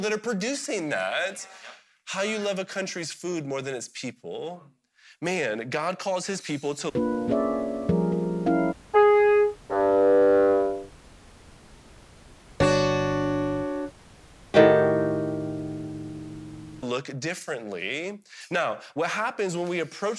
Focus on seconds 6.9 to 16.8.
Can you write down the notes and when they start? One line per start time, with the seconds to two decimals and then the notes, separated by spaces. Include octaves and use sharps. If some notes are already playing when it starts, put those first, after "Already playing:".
6.95 A#3 D4 F4 B4
7.28 A#3 C#4 G#4 C#5 D5 E5
7.89 F3 G3 G#4 A#4
8.12 A#4
8.46 C#4 E4 A#4 F5
8.94 G#4
9.70 G2
12.60 G1 D4 F#4 C#5
14.54 A2 D#3 F#4 G4